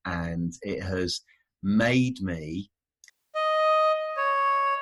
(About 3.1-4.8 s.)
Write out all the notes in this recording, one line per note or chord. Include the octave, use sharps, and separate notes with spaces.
D#5
C#5